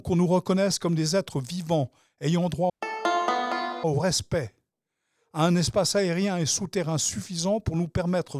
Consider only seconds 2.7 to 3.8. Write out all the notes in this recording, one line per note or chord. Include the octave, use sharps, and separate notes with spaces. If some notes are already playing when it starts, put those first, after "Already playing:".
A4
F4
B3
F4